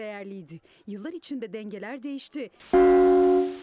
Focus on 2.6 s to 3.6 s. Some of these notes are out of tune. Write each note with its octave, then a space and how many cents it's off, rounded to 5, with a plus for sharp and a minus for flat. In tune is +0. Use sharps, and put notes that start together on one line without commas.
C#4 +30 F#4 -10 F5 +0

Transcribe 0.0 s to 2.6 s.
değerliydi. Yıllar içinde dengeler değişti.